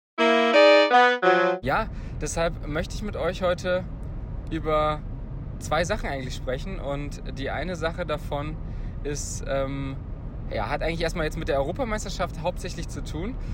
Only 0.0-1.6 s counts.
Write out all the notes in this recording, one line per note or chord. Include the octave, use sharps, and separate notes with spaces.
A#3 E4
D#4 G#4 D5
B3
F3 F#3